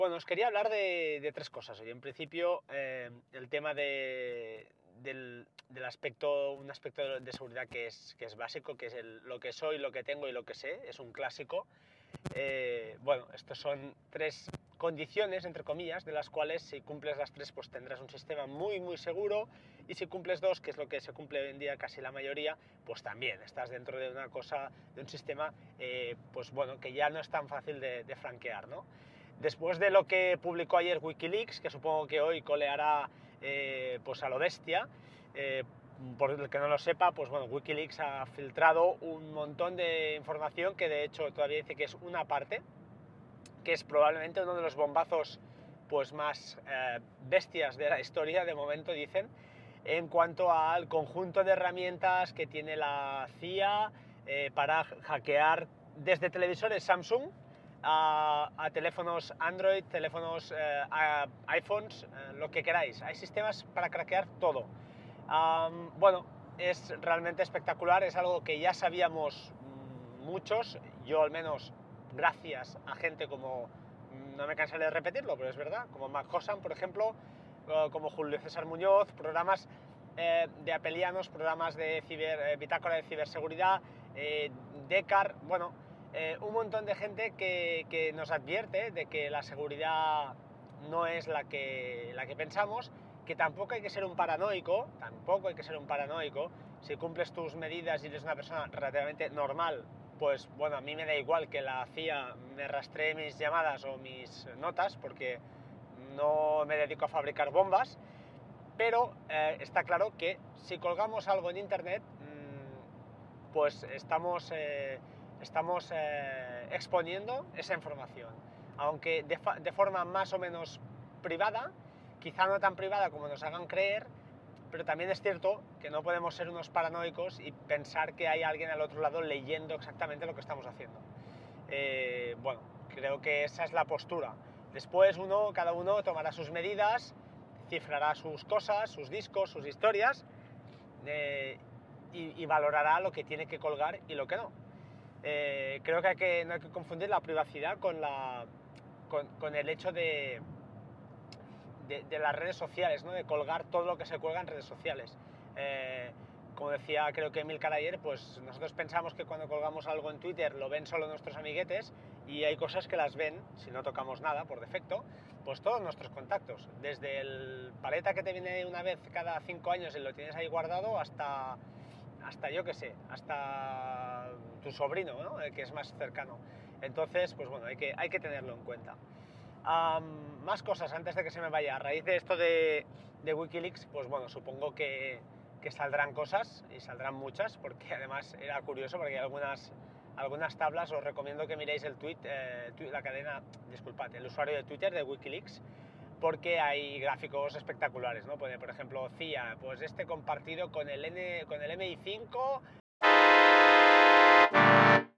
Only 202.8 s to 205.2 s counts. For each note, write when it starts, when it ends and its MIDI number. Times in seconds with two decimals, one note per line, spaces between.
203.03 204.44 63
203.03 204.44 65
203.03 204.44 68
203.03 204.44 69
203.03 204.44 71
203.03 204.44 72
204.53 204.95 46
204.53 204.95 50
204.53 204.95 55
204.53 204.95 57
204.53 204.95 62